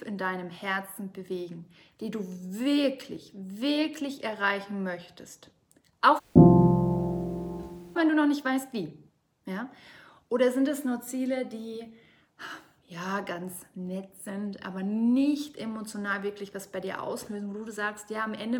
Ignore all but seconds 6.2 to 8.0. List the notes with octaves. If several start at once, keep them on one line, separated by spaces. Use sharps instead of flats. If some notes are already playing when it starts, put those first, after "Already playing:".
C2 F3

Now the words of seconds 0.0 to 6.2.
in deinem Herzen bewegen, die du wirklich, wirklich erreichen möchtest, auch